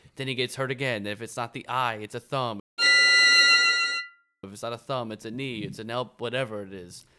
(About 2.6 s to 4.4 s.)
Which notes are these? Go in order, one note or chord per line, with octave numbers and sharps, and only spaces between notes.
F6 B6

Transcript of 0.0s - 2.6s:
Then he gets hurt again. If it's not the eye, it's a thumb.